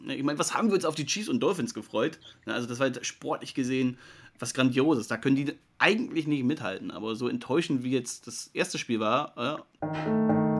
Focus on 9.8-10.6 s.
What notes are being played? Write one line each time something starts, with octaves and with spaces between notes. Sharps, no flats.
D#3
A3
D#3